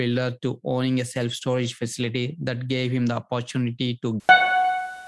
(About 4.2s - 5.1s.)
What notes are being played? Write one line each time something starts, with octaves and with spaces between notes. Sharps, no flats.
F#5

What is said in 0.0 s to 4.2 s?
builder to owning a self storage facility that gave him the opportunity to